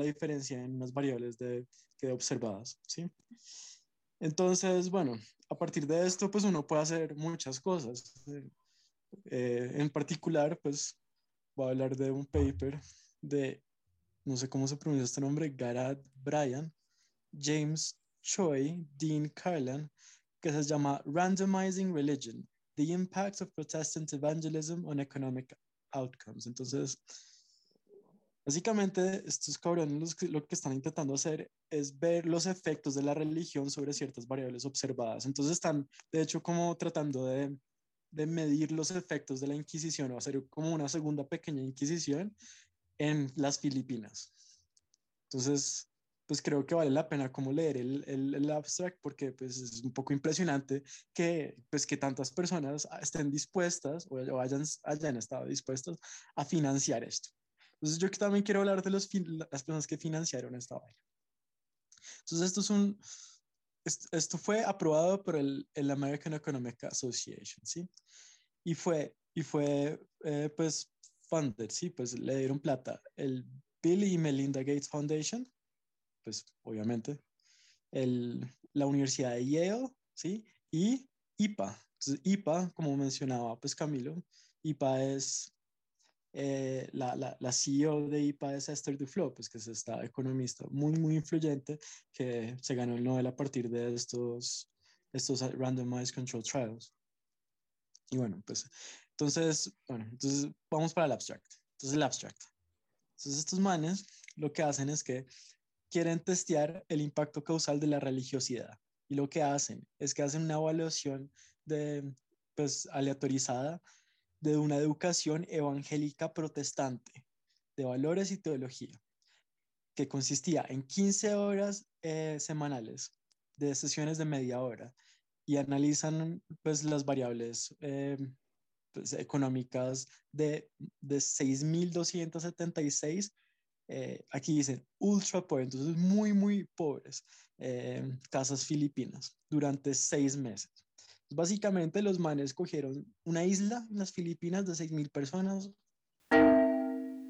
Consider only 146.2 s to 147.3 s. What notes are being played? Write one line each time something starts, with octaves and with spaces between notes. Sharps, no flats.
C4 D#4 A#4 E5 G5